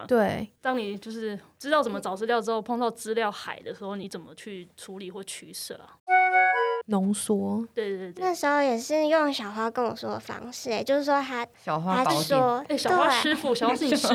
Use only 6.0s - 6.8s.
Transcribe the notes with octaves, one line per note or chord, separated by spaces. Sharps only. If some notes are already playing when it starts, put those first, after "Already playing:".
F#4 F#5
C#5 F#5
A#4 B5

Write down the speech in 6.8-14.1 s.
浓缩。对对对。那时候也是用小花跟我说的方式，哎，就是说他，小花宝典。说，哎，小花师傅，小花是你师傅。